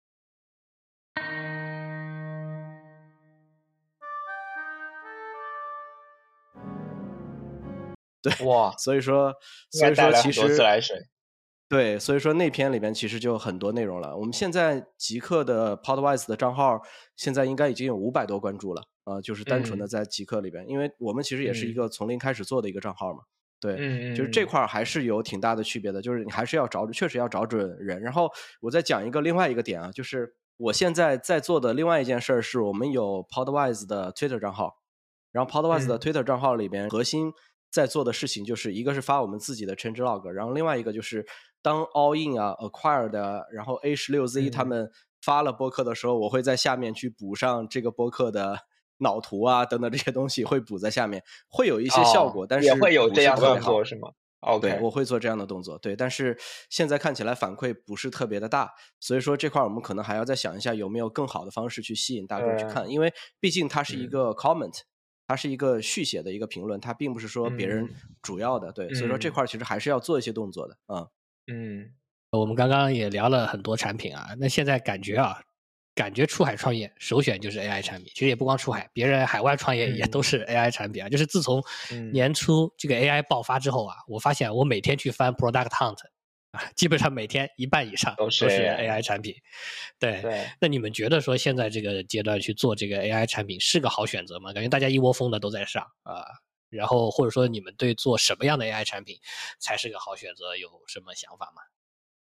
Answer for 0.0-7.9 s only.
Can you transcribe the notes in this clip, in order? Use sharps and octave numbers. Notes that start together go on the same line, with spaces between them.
D#3 D#4
D5
G5
D#4
A4
D5
A1 D#3 G3 G#3 B3 C#4
C#2 A2 F3
G1 F3 G3 C#4